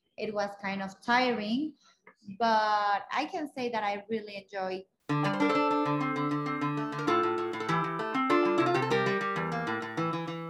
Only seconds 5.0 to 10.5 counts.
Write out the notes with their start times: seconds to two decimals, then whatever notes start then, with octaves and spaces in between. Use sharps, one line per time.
5.09 D3
5.24 G3 D5
5.33 C5
5.40 D4 A#4
5.49 A4 C5
5.55 D4
5.71 D4
5.85 D3
6.01 C4
6.16 D3
6.31 D3
6.46 C4
6.61 D3
6.77 A3
6.92 D3
6.99 A#4
7.07 A2 F4 A4
7.23 A2
7.38 A2
7.53 A2
7.60 A4
7.69 E3 E4 G4
7.84 E3
7.99 A3
8.14 C4
8.30 D4 F4 A4
8.45 G3
8.58 C3 E4
8.66 F4
8.74 C3 G4
8.82 A4
8.90 G3 G4 A#4
9.06 G3
9.21 G3
9.36 E2
9.52 A#3
9.67 A2
9.82 A2
9.97 E3
10.13 E3
10.28 E3